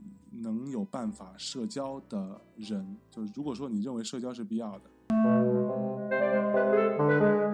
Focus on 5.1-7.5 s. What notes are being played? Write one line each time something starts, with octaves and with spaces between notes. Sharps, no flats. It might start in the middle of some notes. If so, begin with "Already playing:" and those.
Already playing: A3
B2
G#3
C3
G#3
C3 C5
D5
G#3 C5
C3 B4
G#4
G#3 A4
D3
B4
G#3